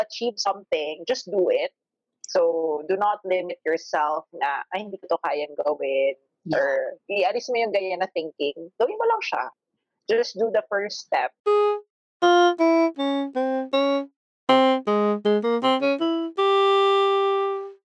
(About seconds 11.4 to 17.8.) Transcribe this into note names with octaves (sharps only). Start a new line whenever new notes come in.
G#4
F4
E4
C#4
C4
C#4
C4
G#3
G#3
A#3
C4
C#4
E4
G4